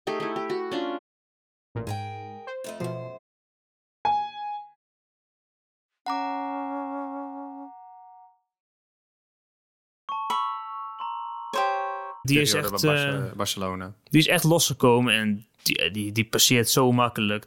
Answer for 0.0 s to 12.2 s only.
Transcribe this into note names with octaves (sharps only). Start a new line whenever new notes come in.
A3 D#4 G4 G#4
A3 E4
G4
F#4
C#4 D4 F4
A1 A#2
G#2 G#4 A#4 G5
C5
F2 A3 D#5
F#2 B2 F3 C5
G#5
C#4 F#5 A#5 D6
A5 C#6
B5 C#6 E6 F7
A#5 C6 F#7
G4 C5 C#5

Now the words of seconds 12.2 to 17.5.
die is echt, bij Barcelona. Die is echt losgekomen en die, die, die passeert zo makkelijk.